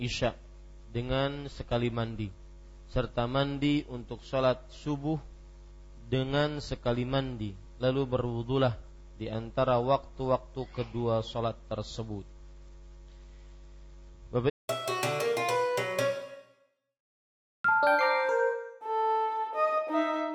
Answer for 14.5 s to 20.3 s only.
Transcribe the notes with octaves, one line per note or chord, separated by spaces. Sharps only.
E5
F#4
D3
A#3
F4
B4
F#3
C#4
A5 F6
D4 G5
C5 A#5 D6 C7
A#4
A4
D#5
D#4 E5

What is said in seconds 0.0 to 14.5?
isya dengan sekali mandi. Serta mandi untuk sholat subuh dengan sekali mandi. Lalu berwudulah di antara waktu-waktu kedua sholat tersebut. Bapak